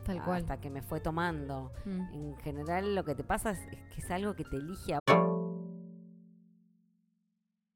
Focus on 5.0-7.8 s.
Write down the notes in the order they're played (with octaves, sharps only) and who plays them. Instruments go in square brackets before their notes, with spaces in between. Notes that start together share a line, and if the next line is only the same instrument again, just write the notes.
[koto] F3 G3 A3 C#5 D5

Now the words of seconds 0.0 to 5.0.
Tal cual. Hasta que me fue tomando. Mm. En general lo que te pasa es, es que es algo que te elige a